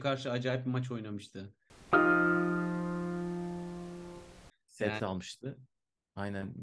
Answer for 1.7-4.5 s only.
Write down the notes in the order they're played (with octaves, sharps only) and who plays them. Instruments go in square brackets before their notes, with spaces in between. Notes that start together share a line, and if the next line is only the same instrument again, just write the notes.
[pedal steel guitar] F3 D#6 F6 [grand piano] D#4 F4 G4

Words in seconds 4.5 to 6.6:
set Yani- almıştı. Aynen